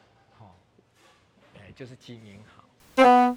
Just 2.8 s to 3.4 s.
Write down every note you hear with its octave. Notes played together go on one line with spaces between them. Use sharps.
C4
B3